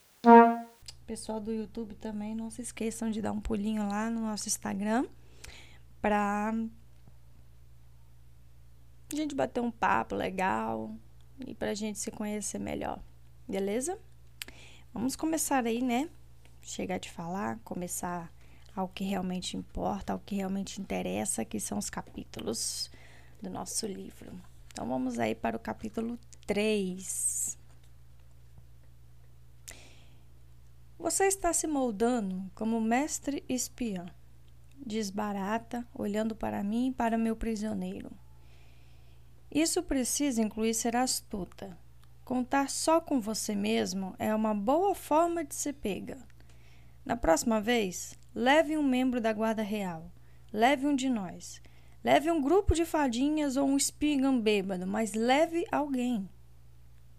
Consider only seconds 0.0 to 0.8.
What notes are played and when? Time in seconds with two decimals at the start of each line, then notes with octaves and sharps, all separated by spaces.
0.26 A#3